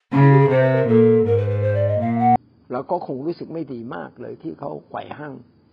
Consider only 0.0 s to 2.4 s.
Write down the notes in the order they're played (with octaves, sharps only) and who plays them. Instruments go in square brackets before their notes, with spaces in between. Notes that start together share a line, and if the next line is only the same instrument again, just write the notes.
[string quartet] C#3 [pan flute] C#4
[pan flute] E4
G4
G#4
[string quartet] C3 [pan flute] C5
[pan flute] B4
A#4
[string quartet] A#2 [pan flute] A4
[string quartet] G#2 [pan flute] A#4
[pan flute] B4
B4
C5
D5
D#5
[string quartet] A#2 [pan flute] F5
[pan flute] F#5